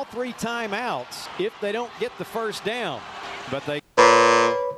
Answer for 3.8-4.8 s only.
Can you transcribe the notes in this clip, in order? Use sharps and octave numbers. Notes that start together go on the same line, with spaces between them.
A#2 B4 C#5 B5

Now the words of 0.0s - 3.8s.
three timeouts if they don't get the first down. But they